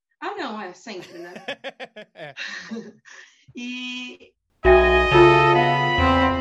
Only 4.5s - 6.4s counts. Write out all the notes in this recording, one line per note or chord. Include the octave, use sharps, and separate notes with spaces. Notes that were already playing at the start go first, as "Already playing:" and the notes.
B1 F#4 D#5 E5 G5 G#5
C#3 F4 A4 C#5
B3 F5 B5
E2 C4